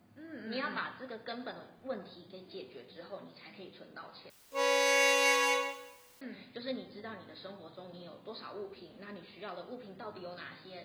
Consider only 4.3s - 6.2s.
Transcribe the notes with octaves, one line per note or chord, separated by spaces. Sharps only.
C#4 B4 C#5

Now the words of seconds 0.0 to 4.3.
嗯，你要把这个根本的问题给解决之后，你才可以存到钱。